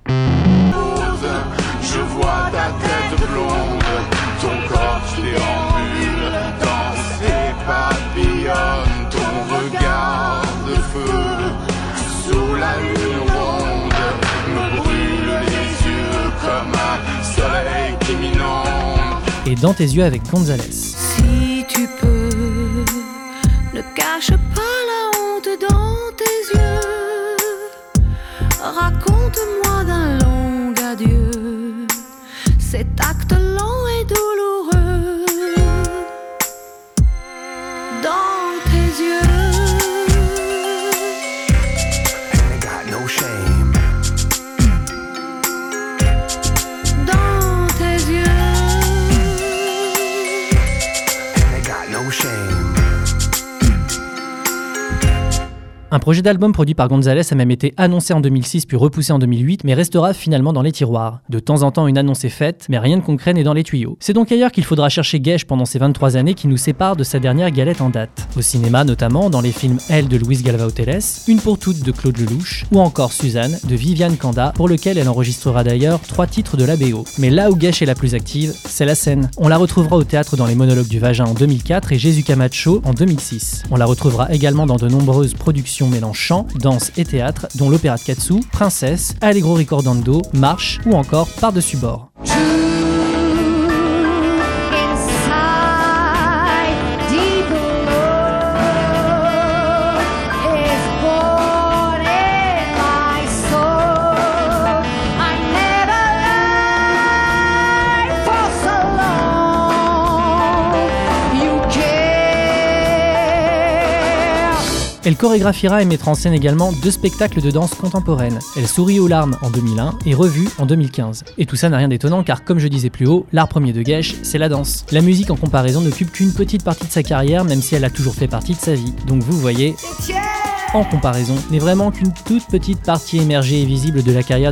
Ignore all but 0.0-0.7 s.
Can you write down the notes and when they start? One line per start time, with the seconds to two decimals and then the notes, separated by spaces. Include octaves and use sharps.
0.09 C3
0.26 E2
0.44 C3 F#3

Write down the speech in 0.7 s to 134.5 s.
roses, je vois ta tête blonde, ton corps qui déambule dans ses papillons, ton regard de feu sous la lune ronde me brûle les yeux comme un soleil qui m'inonde. Et dans tes yeux avec Gonzalez. Un projet d'album produit par Gonzalez a même été annoncé en 2006 puis repoussé en 2008, mais restera finalement dans les tiroirs. De temps en temps, une annonce est faite, mais rien de concret n'est dans les tuyaux. C'est donc ailleurs qu'il faudra chercher Gesh pendant ces 23 années qui nous séparent de sa dernière galette en date. Au cinéma notamment, dans les films Elle de Luis Galvao Teles, Une pour toutes de Claude Lelouch, ou encore Suzanne de Viviane Kanda, pour lequel elle enregistrera d'ailleurs trois titres de la BO. Mais là où Gesh est la plus active, c'est la scène. On la retrouvera au théâtre dans Les Monologues du Vagin en 2004 et Jésus Camacho en 2006. On la retrouvera également dans de nombreuses productions mêlant chant, danse et théâtre, dont l'opéra de Katsu, Princesse, Allegro Ricordando, Marche ou encore Par-dessus bord. Elle chorégraphiera et mettra en scène également deux spectacles de danse contemporaine. Elle sourit aux larmes en 2001 et Revue en 2015. Et tout ça n'a rien d'étonnant car comme je disais plus haut, l'art premier de Gesh, c'est la danse. La musique en comparaison n'occupe qu'une petite partie de sa carrière même si elle a toujours fait partie de sa vie. Donc vous voyez, en comparaison, n'est vraiment qu'une toute petite partie émergée et visible de la carrière